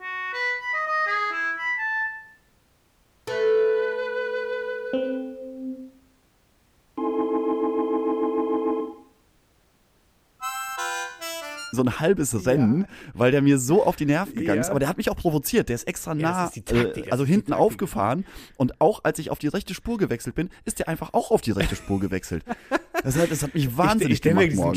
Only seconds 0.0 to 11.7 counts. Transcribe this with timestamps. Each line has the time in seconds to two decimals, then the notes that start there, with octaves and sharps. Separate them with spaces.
0.01 F#4
0.33 B4
0.61 B5
0.74 D#5
0.87 D#5
1.07 G#4
1.32 E4
1.59 B5
1.78 A5
3.27 A3 B4
4.93 C4
6.98 C4 D#4 E4 A4 G#5 C6
10.42 G5 C6 E6
10.78 F4 B4 G5
11.21 E4
11.42 D4
11.57 F6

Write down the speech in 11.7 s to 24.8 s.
so ein halbes Rennen, weil der mir so auf die Nerven gegangen Ja. ist. Aber der hat mich auch provoziert. Der ist extra Ja, nah, das ist Taktik, äh, das also hinten aufgefahren. Und auch als ich auf die rechte Spur gewechselt bin, ist der einfach auch auf die rechte Spur gewechselt. Das hat, das hat mich Ich, wahnsinnig ich stelle mir diesen morgens.